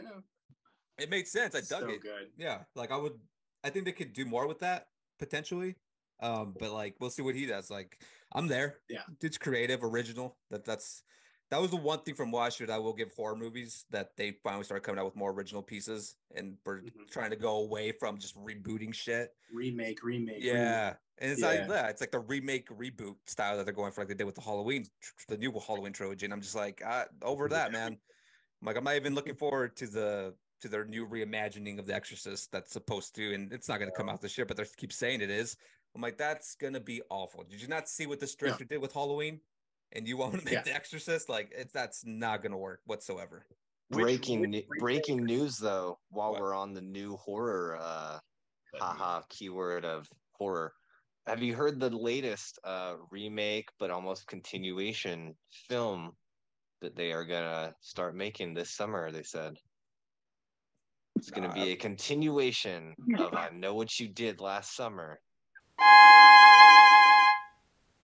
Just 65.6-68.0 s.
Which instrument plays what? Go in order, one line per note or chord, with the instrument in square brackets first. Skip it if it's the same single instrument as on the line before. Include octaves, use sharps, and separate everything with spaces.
[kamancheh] G#5 C6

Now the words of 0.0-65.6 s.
nine, It made sense. I dug so it. good. Yeah, like I would. I think they could do more with that potentially. Um, but like we'll see what he does. Like I'm there. Yeah. it's creative, original. That that's that was the one thing from Watch It I will give horror movies that they finally started coming out with more original pieces and we're Mhm. trying to go away from just rebooting shit. Remake, remake. Yeah. And it's like Yeah. that. It's like the remake reboot style that they're going for, like they did with the Halloween, the new Halloween trilogy. And I'm just like, ah, over that, man. I'm like, I'm not even looking forward to the to their new reimagining of The Exorcist that's supposed to, and it's not going to come out this year, but they keep saying it is. I'm like, that's going to be awful. Did you not see what this director did with Halloween? And you want to make Yeah. The Exorcist? Like, it's that's not going to work whatsoever. Breaking which ne- remake- breaking news though while What? we're on the new horror uh haha keyword of horror have you heard the latest uh remake but almost continuation film that they are gonna start making this summer. They said it's gonna be a continuation of "I Know What You Did Last Summer"